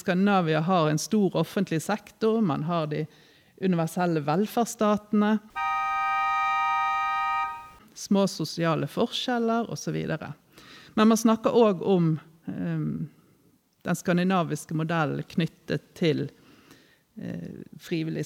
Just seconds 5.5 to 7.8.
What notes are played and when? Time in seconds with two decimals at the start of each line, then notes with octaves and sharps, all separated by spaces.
5.56 G5 A#5 D#6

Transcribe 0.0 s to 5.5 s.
Skandinavia har en stor offentlig sektor. Man har de universelle velferdsstatene,